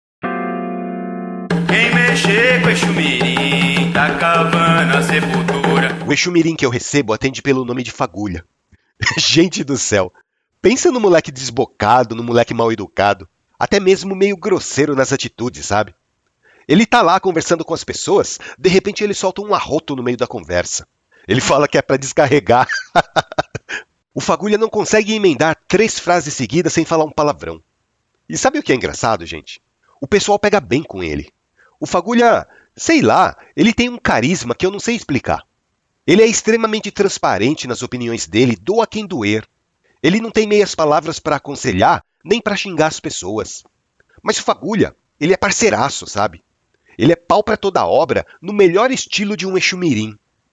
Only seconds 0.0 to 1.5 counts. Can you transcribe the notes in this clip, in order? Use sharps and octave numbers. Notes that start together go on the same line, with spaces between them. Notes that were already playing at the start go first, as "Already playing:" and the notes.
F#3 A3 B3 F4 G4 C5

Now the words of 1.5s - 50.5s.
Quem mexer com Exu Mirim, tá cavando sepultura. O Exu Mirim que eu recebo atende pelo nome de Fagulha. Gente do céu! Pensa no moleque desbocado, no moleque mal educado, até mesmo meio grosseiro nas atitudes, sabe? Ele tá lá conversando com as pessoas, de repente ele solta um arroto no meio da conversa. Ele fala que é para descarregar. o Fagulha não consegue emendar três frases seguidas sem falar um palavrão. E sabe o que é engraçado, gente? O pessoal pega bem com ele. O Fagulha, sei lá, ele tem um carisma que eu não sei explicar. Ele é extremamente transparente nas opiniões dele, doa quem doer. Ele não tem meias palavras para aconselhar, nem para xingar as pessoas. Mas o Fagulha, ele é parceiraço, sabe? Ele é pau para toda obra, no melhor estilo de um Exumirim.